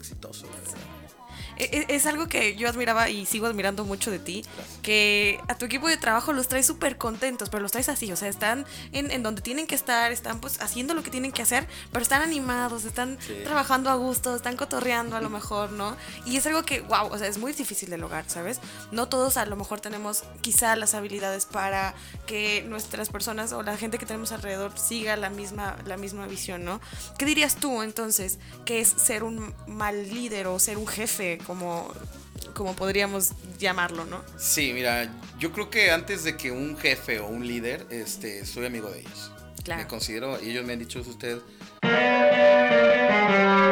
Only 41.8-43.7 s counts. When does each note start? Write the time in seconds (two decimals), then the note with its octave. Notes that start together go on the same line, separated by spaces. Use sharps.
41.84 A#3
41.92 B3 D#5
42.01 D5
42.11 C#5
42.19 D5
42.31 B3
42.71 A#3
42.90 B3
43.09 G#3
43.28 G3
43.36 C5
43.47 C#5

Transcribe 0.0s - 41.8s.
exitoso. E, e, es, algo que yo admiraba y sigo admirando mucho de ti, que a tu equipo de trabajo los traes súper contentos, pero los traes así, o sea, están en, donde tienen que estar, están pues haciendo lo que tienen que hacer, pero están animados, están trabajando a gusto, están cotorreando a lo mejor, ¿no? Y es algo que, wow, o sea, es muy difícil de lograr, ¿sabes? No todos a lo mejor tenemos quizá las habilidades para que nuestras personas o la gente que tenemos alrededor siga la misma, la misma visión, ¿no? ¿Qué dirías tú entonces que es ser un mal líder o ser un jefe, como, como podríamos llamarlo, ¿no? Sí, mira, yo creo que antes de que un jefe o un líder, este, soy amigo de ellos. Claro. Me considero, y ellos me han dicho, es usted